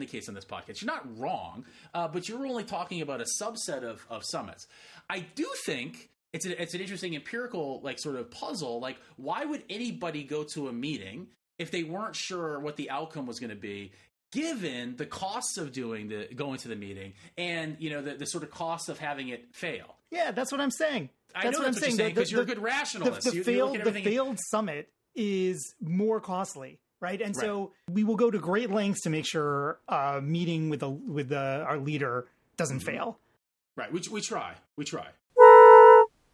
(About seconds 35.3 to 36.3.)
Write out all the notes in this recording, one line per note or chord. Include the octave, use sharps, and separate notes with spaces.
A4 B4 A5 A#5